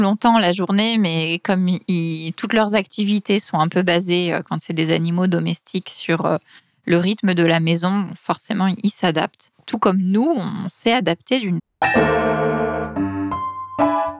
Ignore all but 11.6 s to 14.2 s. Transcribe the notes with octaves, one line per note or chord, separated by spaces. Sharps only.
G5 G#5 A6 A#6 E7
D#2 A3 A#3 C5
G2
C6
D4 E5 G#5 B5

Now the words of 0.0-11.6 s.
longtemps la journée, mais comme toutes leurs activités sont un peu basées, quand c'est des animaux domestiques, sur le rythme de la maison, forcément, ils s'adaptent. Tout comme nous, on s'est adapté d'une